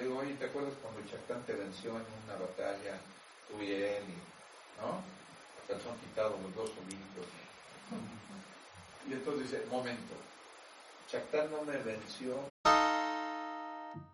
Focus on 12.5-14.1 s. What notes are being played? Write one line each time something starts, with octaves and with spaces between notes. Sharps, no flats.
D#4 A4 F5 C6 C#6 D#6